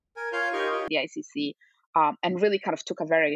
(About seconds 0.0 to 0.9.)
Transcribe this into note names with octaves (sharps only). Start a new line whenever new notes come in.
A#4 G#5
F4 C#5 F5 G#5 F6 G6
D#4 G4 A#4 D#5 G5 C#6
F4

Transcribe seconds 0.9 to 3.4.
the ICC, um, and really kind of took a very